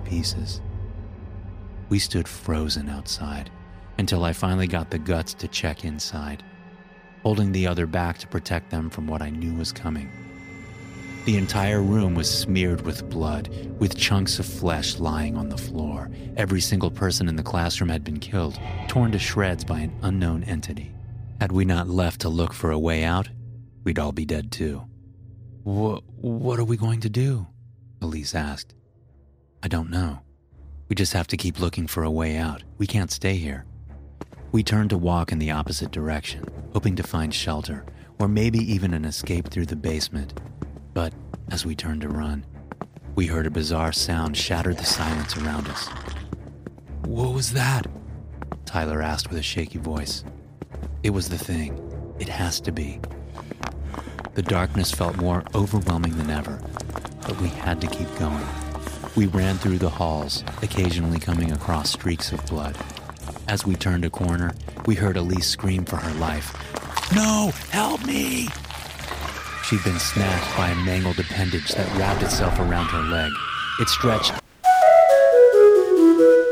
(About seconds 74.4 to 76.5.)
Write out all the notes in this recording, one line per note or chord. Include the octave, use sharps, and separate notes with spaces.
F#5
D#5
E5
C#5
B4
G#4
F#4
E4
B4